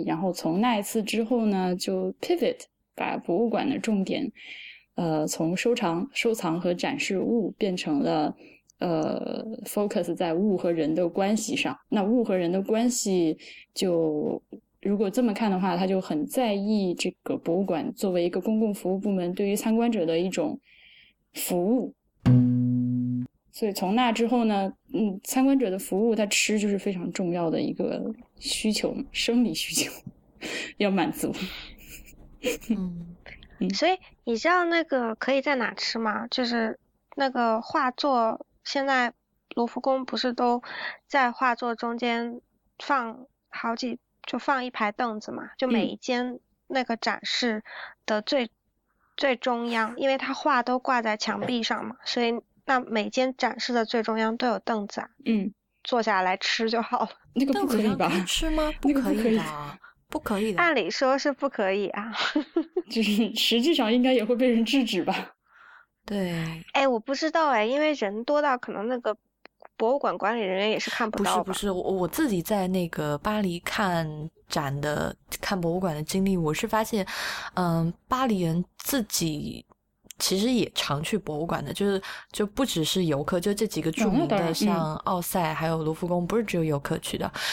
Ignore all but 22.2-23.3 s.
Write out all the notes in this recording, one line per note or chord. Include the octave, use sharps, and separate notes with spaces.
B2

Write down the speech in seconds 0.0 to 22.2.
然后从那一次之后呢，就 pivot 把博物馆的重点，呃，从收藏、收藏和展示物变成了。呃，focus 在物和人的关系上。那物和人的关系，就如果这么看的话，他就很在意这个博物馆作为一个公共服务部门对于参观者的一种服务。